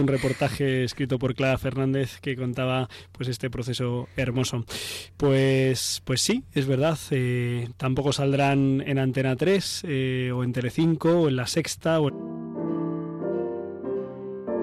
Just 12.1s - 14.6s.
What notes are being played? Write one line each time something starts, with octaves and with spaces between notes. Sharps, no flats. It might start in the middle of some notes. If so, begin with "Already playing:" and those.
Already playing: E3 G3 A#3 E4
E3 A3 D4
G3 C4 F4 A#4 D5
C3 G3 C4
G3 A#3 F4 A4 D5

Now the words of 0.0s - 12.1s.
un reportaje escrito por Clara Fernández que contaba pues este proceso hermoso. Pues, pues sí, es verdad. Eh, tampoco saldrán en Antena 3 eh, o en Telecinco o en la Sexta o